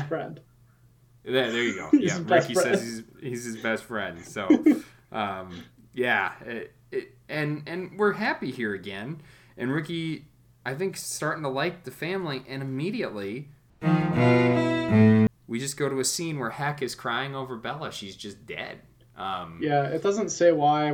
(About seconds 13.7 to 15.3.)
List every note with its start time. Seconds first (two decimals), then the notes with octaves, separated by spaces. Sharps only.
13.82 D#3 F3
14.13 B2 F4
14.53 E4
14.90 A2